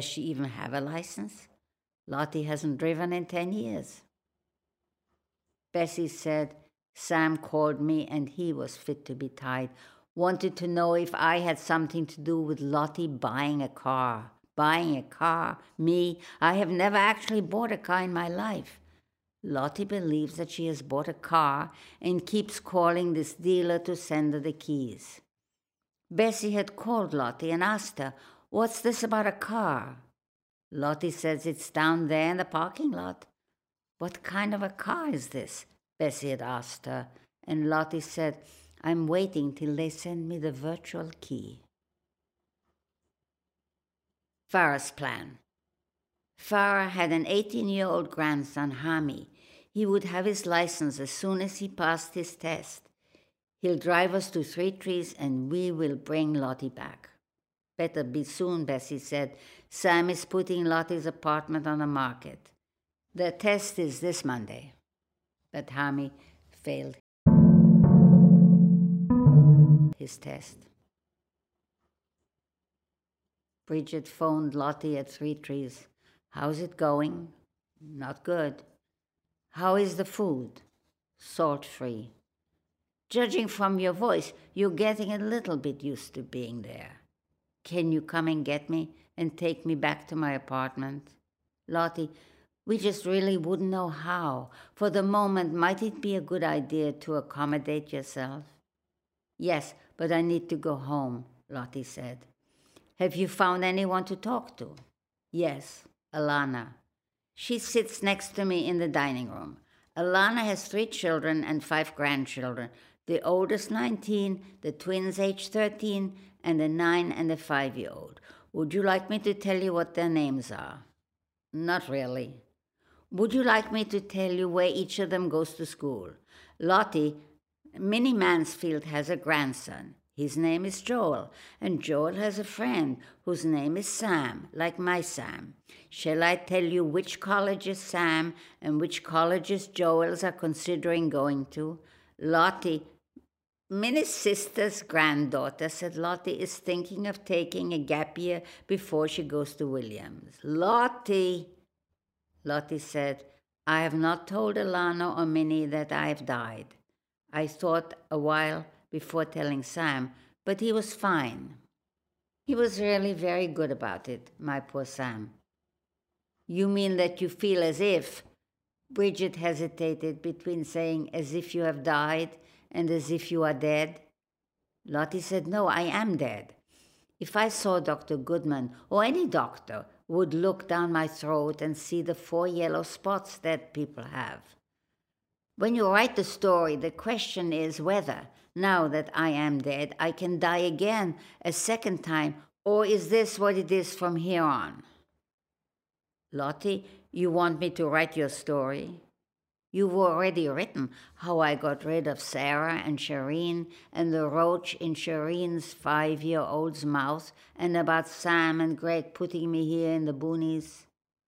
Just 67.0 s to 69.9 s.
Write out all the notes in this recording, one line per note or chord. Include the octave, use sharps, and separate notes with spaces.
D#3 F3 A3 B3
D3 F3 F#3 A3
B3
D3 D#3